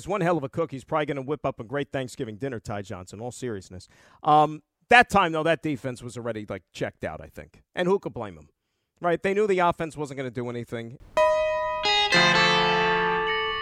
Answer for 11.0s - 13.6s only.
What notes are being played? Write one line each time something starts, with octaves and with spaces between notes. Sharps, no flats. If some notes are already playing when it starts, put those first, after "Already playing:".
D#5 B5
G#4 B6 E7 F7
D2 F3 C5 A6 B6 E7 F#7
A4 C#6 D6 G#6
A#6 C#7 F#7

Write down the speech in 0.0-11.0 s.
is one hell of a cook. He's probably gonna whip up a great Thanksgiving dinner. Ty Johnson, all seriousness. Um, that time though, that defense was already like checked out. I think, and who could blame them? Right? They knew the offense wasn't gonna do anything.